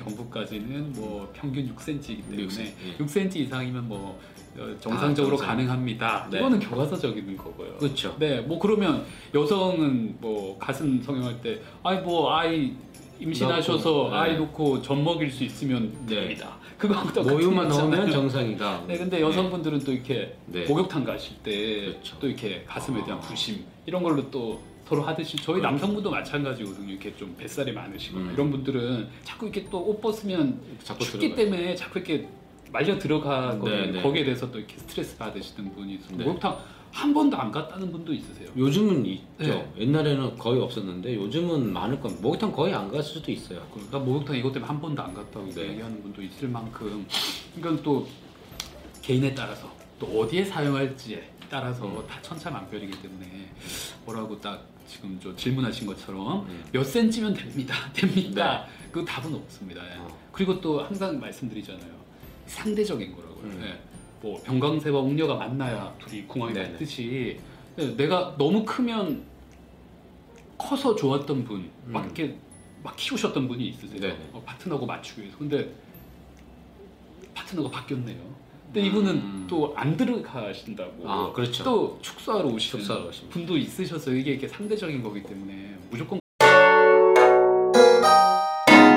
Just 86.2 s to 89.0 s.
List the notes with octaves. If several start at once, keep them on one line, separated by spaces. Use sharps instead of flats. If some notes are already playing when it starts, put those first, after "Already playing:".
F#3 D4 A4 C#5
B2
A#3 B4 G#5
D#5 G5 A#5
C#3 G#3 B3 D#4 F4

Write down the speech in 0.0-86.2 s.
경부까지는 뭐 평균 6cm이기 때문에 6cm, 예. 6cm 이상이면 뭐 어, 정상적으로 아, 정상. 가능합니다. 네. 이거는 교과서적인 거고요. 그렇죠. 네, 뭐 그러면 여성은 뭐 가슴 성형할 때 아이 뭐 아이 임신하셔서 네. 아이 놓고 젖 먹일 수 있으면 네. 됩니다. 똑같은 모유만 거잖아요. 넣으면 정상이다. 네, 근데 여성분들은 또 이렇게 네. 목욕탕 가실 때또 그렇죠. 이렇게 가슴에 대한 아. 부심 이런 걸로 또 서로 하듯이 저희 그렇죠. 남성분도 마찬가지거든요. 이렇게 좀 뱃살이 많으시거나 음. 이런 분들은 자꾸 이렇게 또옷 벗으면 자꾸 춥기 들어가요. 때문에 자꾸 이렇게 말려 들어가거든요. 네, 네. 거기에 대해서 또 이렇게 스트레스 받으시는 분이 있어서 네. 목욕탕 한 번도 안 갔다는 분도 있으세요. 요즘은 있죠. 네. 옛날에는 거의 없었는데 요즘은 많을 겁니다. 목욕탕 거의 안 갔을 수도 있어요. 그, 나 목욕탕 이것 때문에 한 번도 안 갔다고 네. 얘기하는 분도 있을 만큼 이건 또 개인에 따라서 또 어디에 사용할지에 따라서 음. 다 천차만별이기 때문에 뭐라고 딱 지금 저 질문하신 것처럼 음. 몇 센치면 됩니다 됩니다 그 답은 없습니다 예. 어. 그리고 또 항상 말씀드리잖아요 상대적인 거라고요 음. 예. 뭐 병강세와 웅녀가 만나야 둘이 궁합이 네네. 맞듯이 예, 내가 너무 크면 커서 좋았던 분, 음. 막 이렇게 막 키우셨던 분이 있으세요. 어, 파트너하고 맞추기 위해서. 근데 파트너가 바뀌었네요. 근데 이분은 음. 또안 들어가신다고. 아, 그렇죠. 또 축소하러 오시는 축소하러. 분도 있으셔서 이게 이렇게 상대적인 거기 때문에 무조건